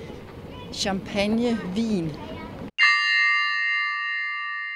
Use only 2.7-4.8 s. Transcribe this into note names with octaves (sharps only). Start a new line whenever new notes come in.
D6 A6 A#6 C7 F7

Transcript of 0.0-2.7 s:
champagne, vin,